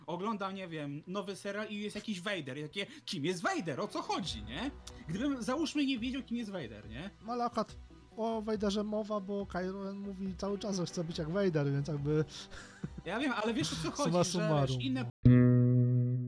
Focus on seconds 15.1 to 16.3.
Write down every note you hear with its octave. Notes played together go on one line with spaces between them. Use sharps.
B2